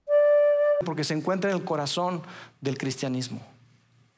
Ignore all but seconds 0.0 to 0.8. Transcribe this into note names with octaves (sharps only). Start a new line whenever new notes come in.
D5